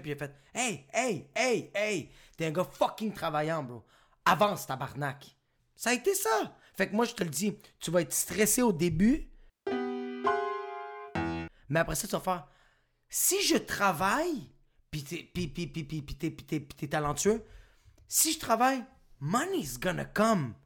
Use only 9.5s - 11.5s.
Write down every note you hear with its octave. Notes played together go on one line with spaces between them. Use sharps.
B3 G4
G4 G#4 F5 C6 F#6
E2